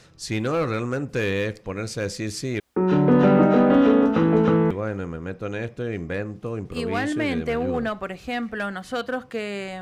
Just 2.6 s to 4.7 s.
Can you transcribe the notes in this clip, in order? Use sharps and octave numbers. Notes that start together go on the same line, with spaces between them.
F#3
D3
B3
G3
D#4
B3
C#4
A3
A3
E3
A3
E3